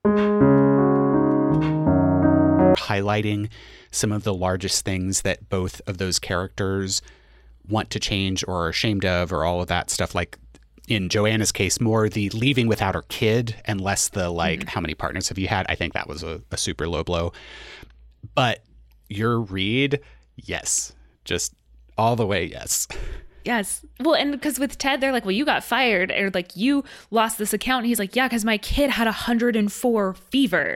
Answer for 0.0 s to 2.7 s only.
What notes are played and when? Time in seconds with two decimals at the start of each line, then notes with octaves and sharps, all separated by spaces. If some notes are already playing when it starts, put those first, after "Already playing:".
0.05 G#3
0.41 C#3
0.77 F#4
1.13 D#4
1.50 D#3
1.86 F#2
2.22 D#4
2.59 F#3